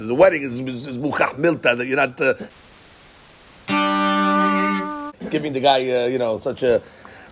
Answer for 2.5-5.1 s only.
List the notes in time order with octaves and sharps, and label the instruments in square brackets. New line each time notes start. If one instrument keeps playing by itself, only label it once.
[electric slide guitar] G3 [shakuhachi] D4